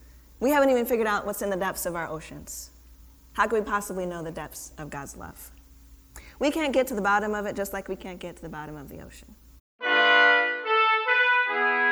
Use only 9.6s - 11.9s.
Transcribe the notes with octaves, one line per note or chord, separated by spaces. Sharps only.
A3 D4 F4 B4
A4
B4
B3 E4 G#4